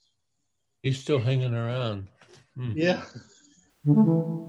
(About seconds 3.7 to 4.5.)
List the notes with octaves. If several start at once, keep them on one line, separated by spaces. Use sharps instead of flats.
D3
A3
E3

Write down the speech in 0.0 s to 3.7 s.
He's still hanging around. Hmm. Yeah.